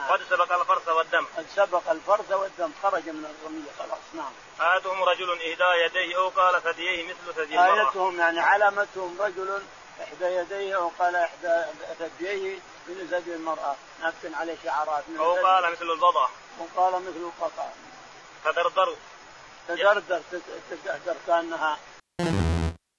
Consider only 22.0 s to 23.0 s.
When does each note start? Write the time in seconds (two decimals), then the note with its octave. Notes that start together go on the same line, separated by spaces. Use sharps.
22.19 F3
22.26 E3
22.33 G2
22.39 E2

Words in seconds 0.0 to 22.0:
نعم. قد سبق الفرث والدم. قد سبق الفرث والدم. خرج من الرمية خلاص. نعم. آيتهم رجل إهدى يديه أو قال ثدييه مثل ثدي المرأة. آيتهم يعني علامتهم رجل إحدى يديه أو قال إحدى ثدييه من ثدي المرأة. نفس عليه شعرات أو قال مثل البضع. وقال مثل القطع. تدردروا. تدردر تدردر كأنها